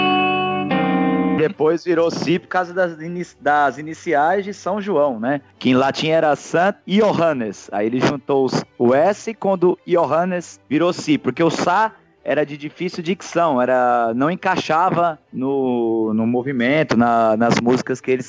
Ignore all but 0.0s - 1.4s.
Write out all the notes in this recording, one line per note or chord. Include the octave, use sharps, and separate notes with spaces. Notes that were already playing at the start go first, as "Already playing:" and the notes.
Already playing: G2 D3 F#4
F#2 D#3 C4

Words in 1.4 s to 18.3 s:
depois virou Si por causa das, das iniciais de São João, né? Que em latim era Sant Johannes. Aí ele juntou os, o S quando Johannes virou Si, porque o Sá era de difícil dicção, era não encaixava no, no movimento, na, nas músicas que eles